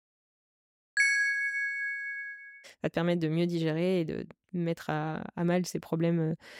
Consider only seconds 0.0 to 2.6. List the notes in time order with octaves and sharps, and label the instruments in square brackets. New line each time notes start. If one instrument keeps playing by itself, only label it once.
[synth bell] G#6 C#7